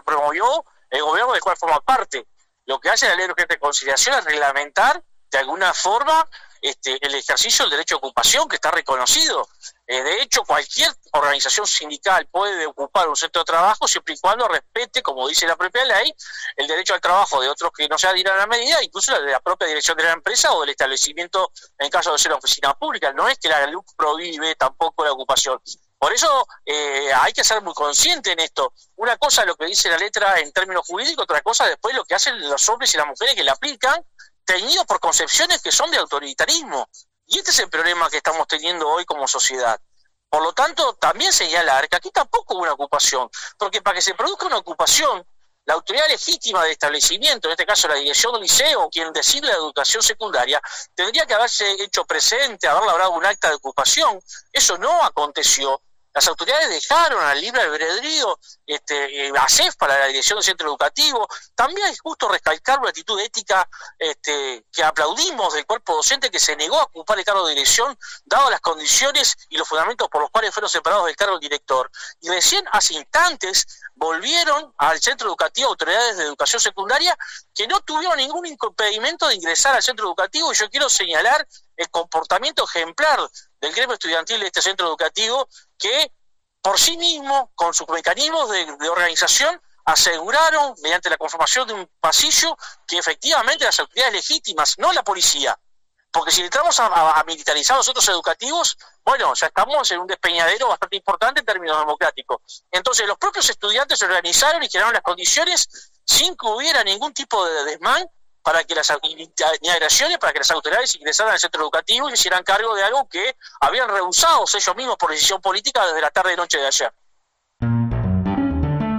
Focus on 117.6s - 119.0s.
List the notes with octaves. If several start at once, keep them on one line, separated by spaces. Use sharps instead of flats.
A#2
A#1
F#2
G2
C#4
D#2
D3
A3